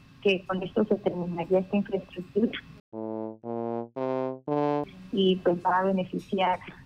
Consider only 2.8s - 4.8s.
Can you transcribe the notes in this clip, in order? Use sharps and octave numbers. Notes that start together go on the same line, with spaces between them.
A2
A#2
C3
D3